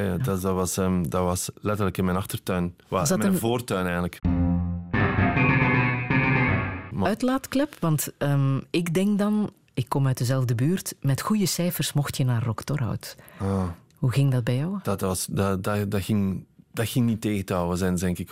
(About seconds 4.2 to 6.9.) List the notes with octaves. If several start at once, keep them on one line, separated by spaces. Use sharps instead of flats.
F2
G2
F#2
F2
B2
C3
B2
B2
C3
C3
B2
F#2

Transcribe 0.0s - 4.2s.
Ja. Dat, dat, was, um, dat was letterlijk in mijn achtertuin. Was dat mijn voortuin eigenlijk.